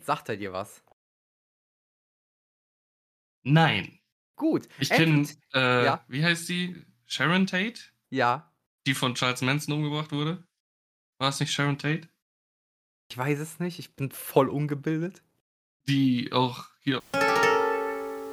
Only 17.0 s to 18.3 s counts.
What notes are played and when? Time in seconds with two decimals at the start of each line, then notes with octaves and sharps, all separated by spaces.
17.14 C#4
17.21 A4
17.28 G4
17.35 A#4
17.43 A4